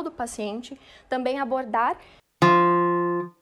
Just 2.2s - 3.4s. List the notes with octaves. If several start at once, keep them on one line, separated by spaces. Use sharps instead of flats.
F3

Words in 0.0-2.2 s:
do paciente, também abordar